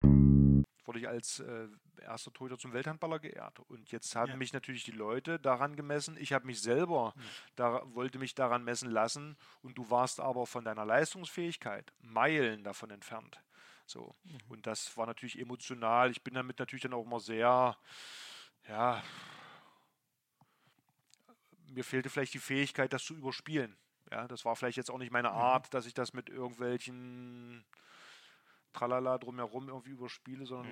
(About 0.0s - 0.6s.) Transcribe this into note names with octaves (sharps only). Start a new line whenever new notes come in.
C#2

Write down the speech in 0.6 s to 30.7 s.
wurde ich als äh, erster Torhüter zum Welthandballer geehrt. Und jetzt haben ja. mich natürlich die Leute daran gemessen. Ich habe mich selber, ja. da, wollte mich daran messen lassen. Und du warst aber von deiner Leistungsfähigkeit Meilen davon entfernt. So. Mhm. Und das war natürlich emotional. Ich bin damit natürlich dann auch immer sehr, ja, mir fehlte vielleicht die Fähigkeit, das zu überspielen. Ja, das war vielleicht jetzt auch nicht meine mhm. Art, mhm. dass ich das mit irgendwelchen Tralala drumherum irgendwie überspiele, sondern mhm.